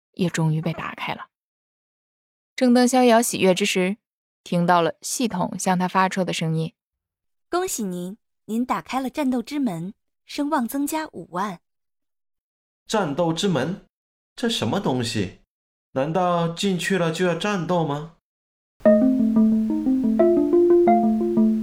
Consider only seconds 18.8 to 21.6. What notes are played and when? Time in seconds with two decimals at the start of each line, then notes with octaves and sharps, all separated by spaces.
18.86 A3 D#5
19.02 C4
19.19 A3
19.36 A3
19.52 A3
19.70 D#4
19.86 C4
20.04 A3
20.19 F4 E5
20.37 D4
20.53 F4
20.70 F4
20.87 A3 F5
21.03 A3
21.21 F4
21.37 A3